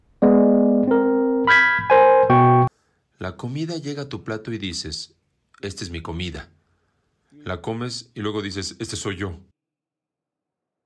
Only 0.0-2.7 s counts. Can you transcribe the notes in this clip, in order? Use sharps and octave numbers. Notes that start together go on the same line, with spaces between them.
G#3 B3 D5
C4 A#4
B5 F6 G6 G#6 B6
A#4 C5 G#5
B2 G5 C#6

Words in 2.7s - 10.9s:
La comida llega a tu plato y dices, esta es mi comida. La comes y luego dices, este soy yo.